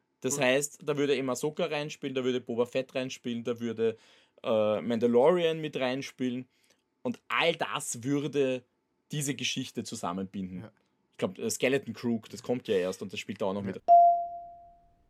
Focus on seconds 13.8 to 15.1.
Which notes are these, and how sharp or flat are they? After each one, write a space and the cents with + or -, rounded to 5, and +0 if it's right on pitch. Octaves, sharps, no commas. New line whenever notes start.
F5 -15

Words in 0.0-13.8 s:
Das heißt, da würde eben Ahsoka reinspielen, da würde Boba Fett reinspielen, da würde äh, Mandalorian mit reinspielen und all das würde diese Geschichte zusammenbinden. Ja. Ich glaube, Skeleton Crew, das kommt ja erst und das spielt da auch noch mit